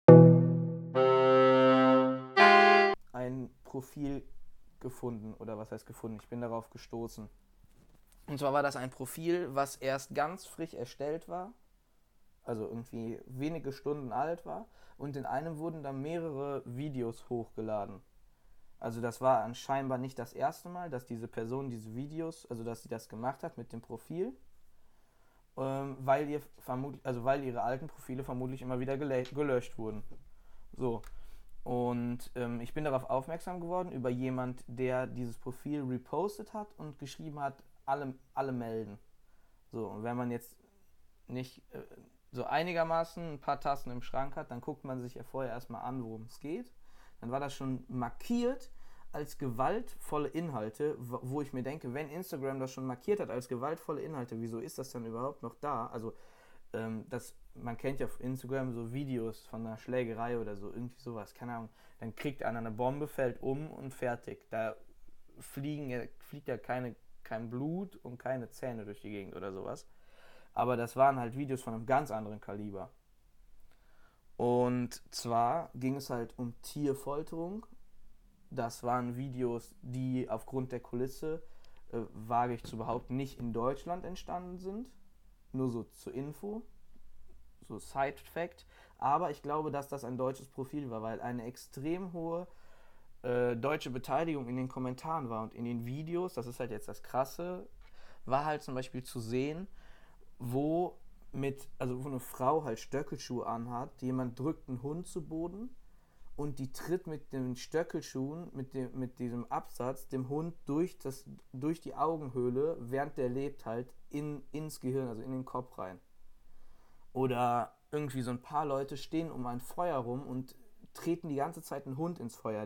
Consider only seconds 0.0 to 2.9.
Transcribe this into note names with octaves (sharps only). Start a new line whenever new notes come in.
B2 E3
C3
G#3 F4 G4